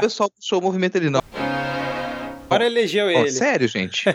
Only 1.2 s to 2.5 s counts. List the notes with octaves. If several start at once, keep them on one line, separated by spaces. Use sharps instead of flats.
C#3 B3 C#4 D#4 F4 C5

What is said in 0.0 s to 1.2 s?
o pessoal puxou o movimento ele não.